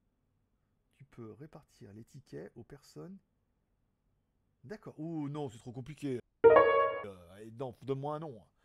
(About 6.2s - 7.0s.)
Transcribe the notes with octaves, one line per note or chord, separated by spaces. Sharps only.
A#4
D#5
C#5